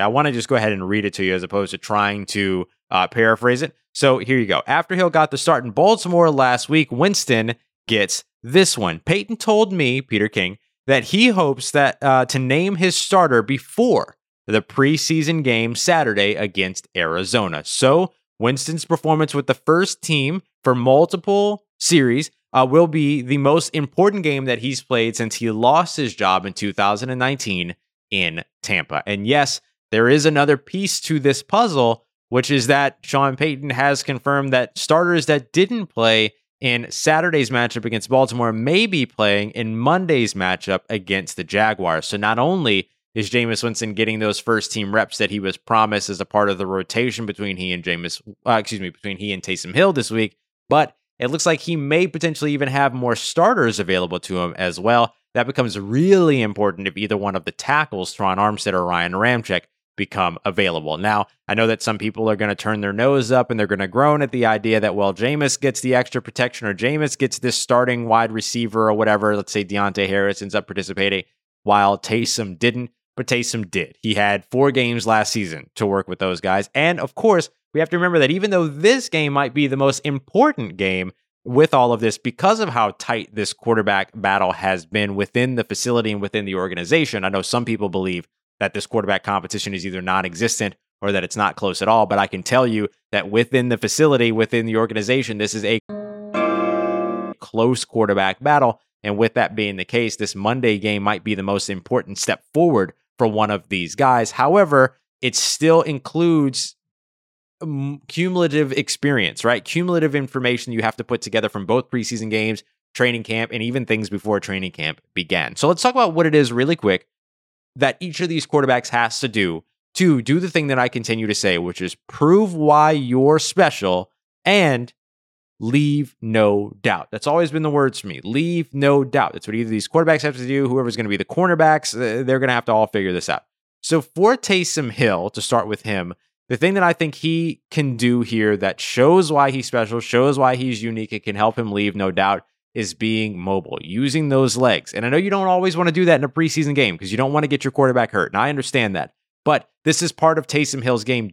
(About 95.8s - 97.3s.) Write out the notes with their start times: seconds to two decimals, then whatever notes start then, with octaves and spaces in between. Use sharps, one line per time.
95.89 G#3
96.34 A#2 G3 C#4 E4 C5 D#5 C6 D6